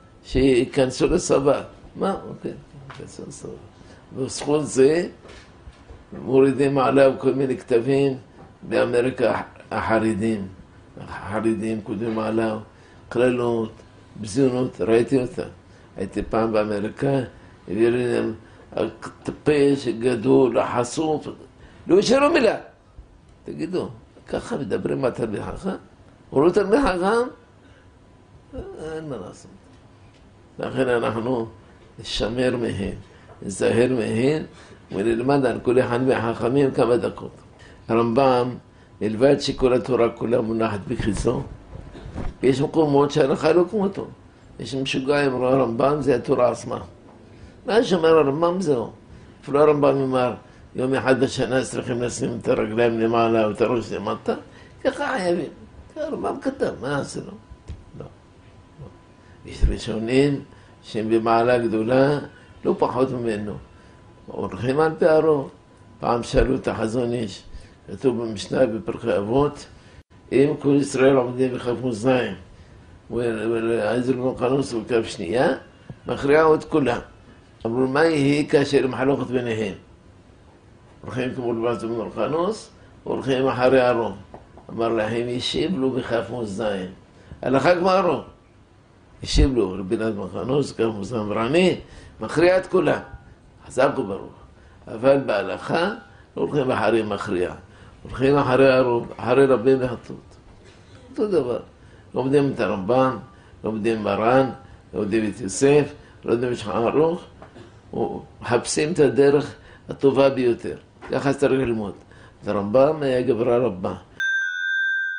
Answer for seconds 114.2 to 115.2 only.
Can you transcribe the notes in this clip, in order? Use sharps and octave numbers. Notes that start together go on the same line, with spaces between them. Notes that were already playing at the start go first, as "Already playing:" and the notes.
Already playing: G6
F#6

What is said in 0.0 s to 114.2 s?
שייכנסו לסבא. מה? אוקיי, ייכנסו לסבא. ובזכות זה מורידים עליו כל מיני כתבים באמריקה החרדים. החרדים קודמים עליו, קללות, בזיונות, ראיתי אותה. הייתי פעם באמריקה, הביא לי להם הטיפש, גדול, החשוף, לא השאירו מילה. תגידו, ככה מדברים על תלמיד חכם? הוא לא תלמיד חכם? אין מה לעשות. לכן אנחנו נשמר מהם, נזהר מהם, ונלמד על כל אחד מהחכמים כמה דקות. הרמב"ם, מלבד שכל התורה כולה מונחת בכיסו, יש מקומות שההלכה לא כמותו. יש משוגעים, הרמב"ם זה התורה עצמה. מה שאומר הרמב"ם זהו. אפילו הרמב"ם אמר, יום אחד בשנה צריכים לשים את הרגליים למעלה ואת הראש למטה, ככה חייבים. הרמב"ם כתב, מה? לא. יש ראשונים שהם במעלה גדולה, לא פחות ממנו. הולכים על פערו. פעם שאלו את החזון איש, כתוב במשנה בפרחי אבות, אם כל ישראל עומדים בכף מאזניים ולעזר בן חנוס בכף שנייה, מכריעו את כולם. אמרו, מה יהי כאשר מחלוקת ביניהם? הולכים כמו לבאז בן חנוס, הולכים אחרי ארון. אמר להם, ישיב לו בכף מאזניים. הלכה גמרו. השיב לו רבי נדמן חנוס, כף מאזניים אמרני, מכריע את כולם. חזק וברוך. אבל בהלכה לא הולכים אחרי מכריע. הולכים אחרי הרוב, אחרי רבים והטות. אותו דבר. לומדים את הרמב"ם, לומדים מרן, לומדים את יוסף, לומדים את שולחן ערוך, ומחפשים את הדרך הטובה ביותר. ככה צריך ללמוד. את הרמב"ם היה גברה רבה.